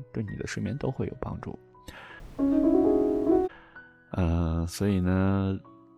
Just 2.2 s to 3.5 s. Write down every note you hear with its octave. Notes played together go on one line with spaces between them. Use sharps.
C#4
D#4
E4
F#4
G#4
E4
F#4